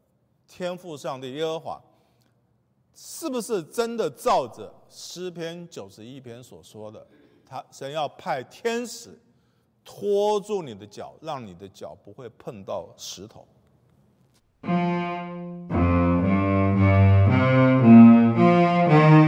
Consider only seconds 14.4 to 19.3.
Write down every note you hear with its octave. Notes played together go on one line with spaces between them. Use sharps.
F3
F2
G2
G2
C3
A#2
F3
D#3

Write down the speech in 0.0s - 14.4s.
天赋上帝耶和华是不是真的照着诗篇九十一篇所说的，他神要派天使拖住你的脚，让你的脚不会碰到石头。